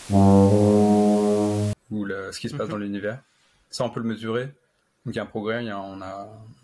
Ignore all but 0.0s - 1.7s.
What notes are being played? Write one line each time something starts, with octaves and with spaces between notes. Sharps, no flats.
G2
G#2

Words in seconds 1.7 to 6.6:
ou ce qui se passe mhm. dans l'univers, ça on peut le mesurer. Donc il y a un progrès, il y a, on a,